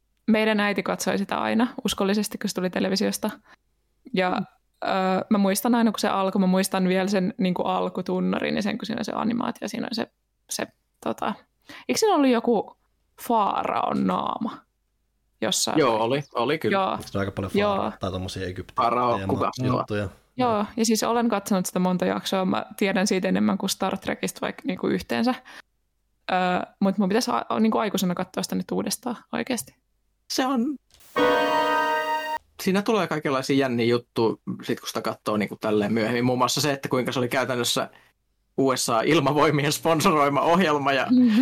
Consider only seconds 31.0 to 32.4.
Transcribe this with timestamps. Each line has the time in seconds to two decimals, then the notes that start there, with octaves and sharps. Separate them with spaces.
31.17 A#3 D4 B4 D#5 A#5 B5 C#6 G6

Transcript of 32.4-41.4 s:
siinä tulee kaikenlaisia jänniä juttuja, sit kun sitä katsoo niinku tälleen myöhemmin. Muun muassa se, että kuinka se oli käytännössä USA-ilmavoimien sponsoroima ohjelma ja